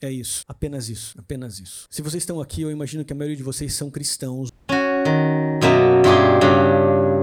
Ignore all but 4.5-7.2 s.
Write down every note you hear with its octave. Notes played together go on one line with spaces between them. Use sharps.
C#4 F#4
D#3
F#2 B2 A#3 E5 A5
G2 E4 F4 G4 G#4
G2 C#3 D4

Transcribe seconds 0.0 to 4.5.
É isso. Apenas isso. Apenas isso. Se vocês estão aqui, eu imagino que a maioria de vocês são cristãos.